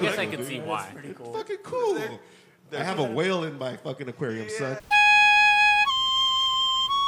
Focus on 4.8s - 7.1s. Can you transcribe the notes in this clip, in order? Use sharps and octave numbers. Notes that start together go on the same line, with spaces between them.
G#5
C#6
C6
C#6